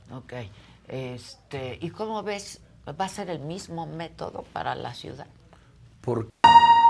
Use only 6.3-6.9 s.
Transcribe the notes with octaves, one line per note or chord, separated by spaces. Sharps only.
A#5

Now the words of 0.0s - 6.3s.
Ok. Este, ¿Y cómo ves? ¿Va a ser el mismo método para la ciudad? ¿Por